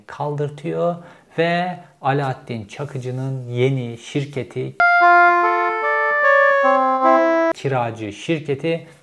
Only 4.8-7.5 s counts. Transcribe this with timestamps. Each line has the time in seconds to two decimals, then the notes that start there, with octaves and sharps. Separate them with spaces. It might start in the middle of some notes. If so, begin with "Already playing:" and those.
Already playing: F5
5.01 F4
5.43 A4
5.83 D5
6.23 C#5
6.64 C4
7.04 E4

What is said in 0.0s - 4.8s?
kaldırtıyor ve Alaaddin Çakıcı'nın yeni şirketi,